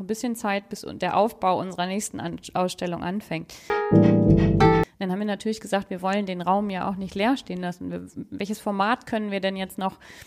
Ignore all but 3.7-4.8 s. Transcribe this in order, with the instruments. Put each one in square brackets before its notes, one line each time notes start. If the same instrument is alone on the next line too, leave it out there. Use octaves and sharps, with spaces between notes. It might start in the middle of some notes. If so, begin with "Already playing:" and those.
Already playing: [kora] G#4 A#4
[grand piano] A2 E3 G3 A#3 D4
G1 G2 E3 A3
[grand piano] E3 [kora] G4 A4